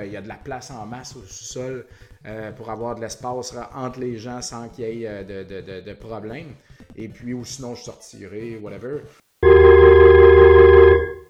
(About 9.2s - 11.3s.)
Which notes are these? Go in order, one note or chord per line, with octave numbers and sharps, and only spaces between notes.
D#2 F#4 G4 A#4 C6 G#6